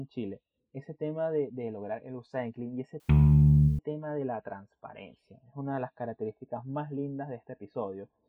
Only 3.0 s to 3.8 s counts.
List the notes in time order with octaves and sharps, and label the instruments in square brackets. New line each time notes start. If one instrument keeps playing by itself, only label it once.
[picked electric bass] D2